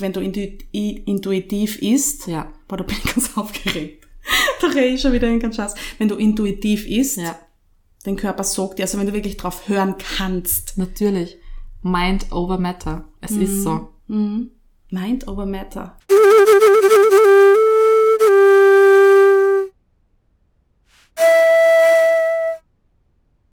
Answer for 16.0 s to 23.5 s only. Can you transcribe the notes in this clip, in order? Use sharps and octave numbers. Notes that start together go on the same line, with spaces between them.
G4
A4
G4
A4
G4
A4
G4
A4
G4
A4
G4
A4
G4
A4
G4
A4
G4
A4
A4
G4
E5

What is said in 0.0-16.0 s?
Wenn du intuitiv isst, ja. boah, da bin ich ganz aufgeregt. da rede ich schon wieder in ganz Schatz. Wenn du intuitiv isst, Ja. den Körper sagt dir, also wenn du wirklich drauf hören kannst. Natürlich. Mind over Matter. Es ist so. Mind over Matter.